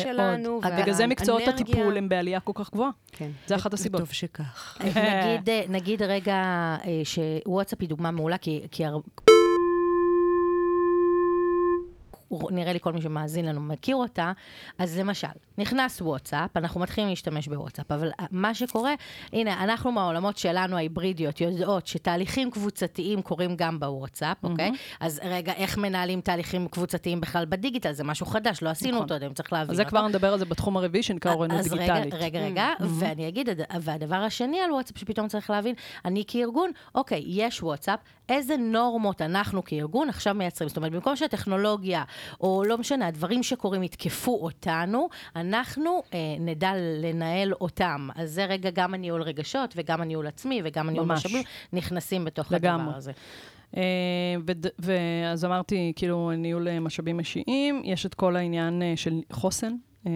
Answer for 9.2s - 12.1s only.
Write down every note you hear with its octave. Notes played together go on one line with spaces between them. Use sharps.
F4 A4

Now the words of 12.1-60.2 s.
נראה לי כל מי שמאזין לנו מכיר אותה, אז למשל, נכנס וואטסאפ, אנחנו מתחילים להשתמש בוואטסאפ, אבל מה שקורה, הנה, אנחנו מהעולמות שלנו ההיברידיות יודעות שתהליכים קבוצתיים קורים גם בוואטסאפ, אוקיי? אז רגע, איך מנהלים תהליכים קבוצתיים בכלל בדיגיטל? זה משהו חדש, לא עשינו נכון. אתם צריך להבין אותו. אז זה כבר נדבר על זה בתחום הרביעי, שנקרא אוריינות דיגיטלית. אז רגע, רגע, רגע, ואני אגיד, והדבר השני על וואטסאפ שפתאום צריך להבין, אני כארגון, אוקיי, יש וואטסאפ, איזה נורמות אנחנו כארגון עכשיו מייצרים? זאת אומרת, במקום שהטכנולוגיה, או לא משנה, הדברים שקורים יתקפו אותנו, אנחנו אה, נדע לנהל אותם. אז זה רגע גם הניהול רגשות, וגם הניהול עצמי, וגם הניהול משאבים, נכנסים בתוך לגמרי. הדבר הזה. Uh, ואז אמרתי, כאילו, ניהול אה, משאבים אישיים, יש את כל העניין uh, של חוסן,